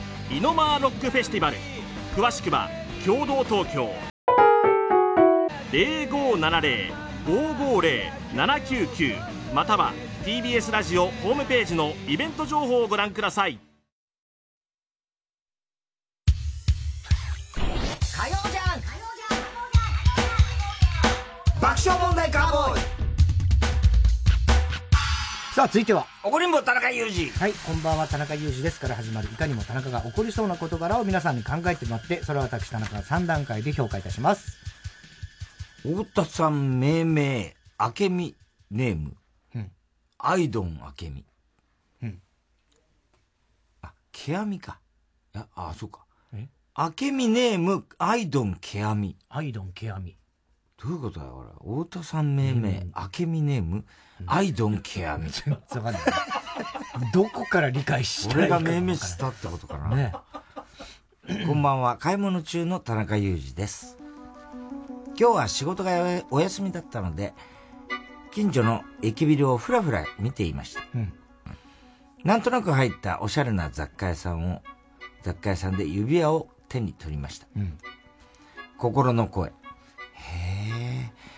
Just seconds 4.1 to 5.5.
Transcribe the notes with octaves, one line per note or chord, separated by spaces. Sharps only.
B4
G#4 A#4
G4 A4
F#4 G#4
E4 F#4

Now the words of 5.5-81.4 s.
0570 0570-550-799または TBS ラジオホームページのイベント情報をご覧ください 火曜じゃん爆笑問題カーボーイさあ、続いては。怒りんぼ田中裕二。はい、こんばんは、田中裕二ですから始まる、いかにも田中が起こりそうな事柄を皆さんに考えてもらって、それを私、田中が3段階で評価いたします。太田さん命名、あけみネーム。うん。アイドンあけみ。うん。あ、ケアミか。いや、あ、そうか。え？あけみネーム、アイドンケアミ。アイドンケアミ。どういうことだよ、俺。太田さん命名、あけみネーム、アイドンケアミ。全然わかんない。どこから理解した俺が命名したってことかな。ねこんばんは、買い物中の田中裕二です。今日は仕事がお休みだったので、近所の駅ビルをふらふら見ていました。うんなんとなく入ったおしゃれな雑貨屋さんを、雑貨屋さんで指輪を手に取りました。うん心の声。へえ、